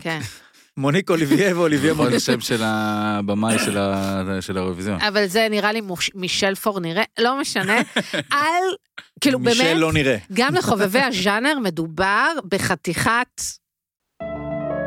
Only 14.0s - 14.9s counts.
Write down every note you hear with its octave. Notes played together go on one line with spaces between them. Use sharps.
D2 E5
D3 E5
D2 E5
D#5
F3 C#5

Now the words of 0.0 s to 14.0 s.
כן. מוניק אוליביה ואוליביה מוניק. השם של הבמאי של ה- של האירוויזיון. אבל זה נראה לי מישל פורנירה, לא משנה. על, כאילו מישל באמת, לא נראה. גם לחובבי הז'אנר מדובר בחתיכת,